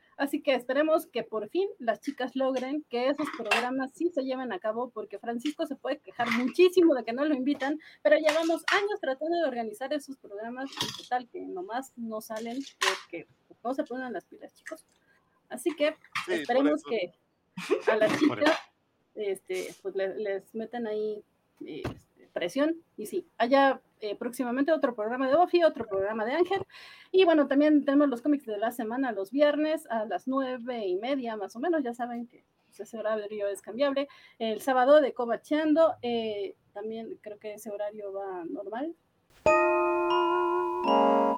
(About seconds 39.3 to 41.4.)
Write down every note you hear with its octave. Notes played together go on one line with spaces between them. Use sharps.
F4 D#5 A5 D#7
B5
G#3 A#3 C#4 A#5 B5